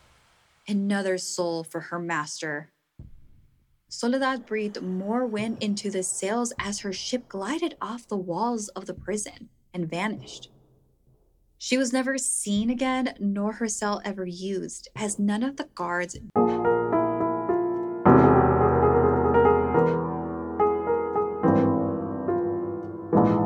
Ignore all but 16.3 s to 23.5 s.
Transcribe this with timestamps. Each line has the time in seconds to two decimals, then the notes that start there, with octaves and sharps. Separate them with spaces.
16.36 A#1 A#2 F3 G#4
16.65 A#4
16.92 E4
17.20 E4
17.49 F4
18.06 E1 E2 C3
18.24 G#4
18.34 G4
18.61 G#4
18.72 A#4
18.82 G#4
18.93 A#4
19.03 G#4
19.14 A#4
19.24 G#4
19.34 A#4
19.45 G#4
19.74 E2 E3 A#4
20.60 G#4
20.87 A#4
21.15 G#4
21.43 G#1 G2 E3 C4
22.28 F4
23.13 A#1 G#2 E3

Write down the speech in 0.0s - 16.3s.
Another soul for her master. Soledad breathed more wind into the sails as her ship glided off the walls of the prison and vanished. She was never seen again, nor her cell ever used, as none of the guards